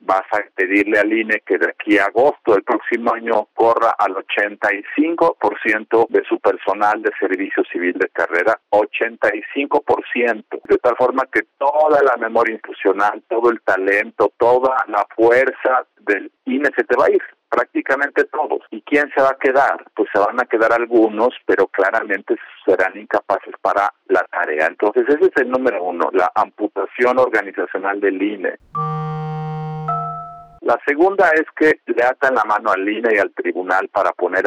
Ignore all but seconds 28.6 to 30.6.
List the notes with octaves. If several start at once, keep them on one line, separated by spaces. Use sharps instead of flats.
D#3 D6
F5 E6